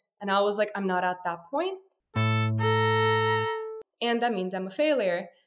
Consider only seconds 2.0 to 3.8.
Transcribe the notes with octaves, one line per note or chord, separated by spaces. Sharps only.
A2 A4
A4 A#5